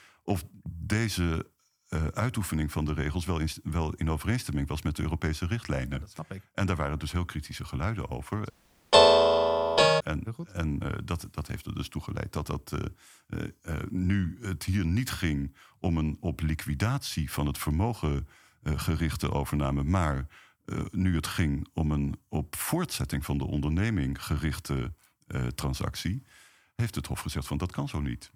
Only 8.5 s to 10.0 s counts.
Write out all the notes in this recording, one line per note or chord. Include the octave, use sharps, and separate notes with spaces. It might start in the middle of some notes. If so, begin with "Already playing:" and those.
E2 A3 C5 A5
D#3 C#4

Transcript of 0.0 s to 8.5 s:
of deze uh, uitoefening van de regels wel in, wel in overeenstemming was met de Europese richtlijnen. Dat snap ik. En daar waren dus heel kritische geluiden over.